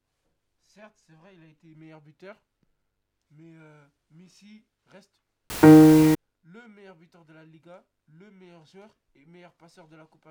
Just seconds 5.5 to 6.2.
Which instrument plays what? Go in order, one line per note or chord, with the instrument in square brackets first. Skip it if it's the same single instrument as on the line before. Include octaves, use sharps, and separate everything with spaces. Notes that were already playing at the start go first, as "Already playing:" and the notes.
[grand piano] D#3